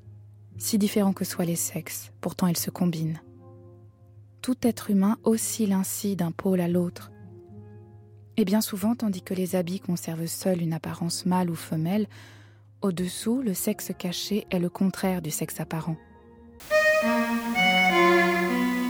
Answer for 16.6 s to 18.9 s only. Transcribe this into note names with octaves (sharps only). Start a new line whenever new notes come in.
D#5
A#3
F#3 F#5
F#3 F4
B3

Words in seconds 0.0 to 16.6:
Si différents que soient les sexes, pourtant ils se combinent. Tout être humain oscille ainsi d'un pôle à l'autre. Et bien souvent, tandis que les habits conservent seuls une apparence mâle ou femelle, au-dessous, le sexe caché est le contraire du sexe apparent.